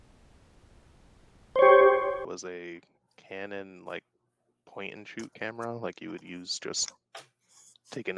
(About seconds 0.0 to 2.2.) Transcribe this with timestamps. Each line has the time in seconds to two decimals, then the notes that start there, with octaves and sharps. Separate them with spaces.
1.56 C5
1.59 C#5
1.62 G4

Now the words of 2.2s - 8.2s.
was a Canon like point and shoot camera, like you would use just taking